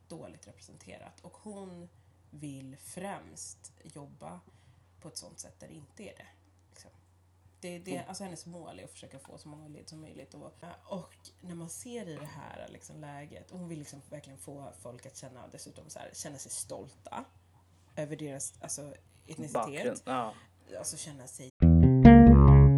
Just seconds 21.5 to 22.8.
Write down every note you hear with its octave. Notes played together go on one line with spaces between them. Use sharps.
E2
C3
C#2 A#3
C#2
C#3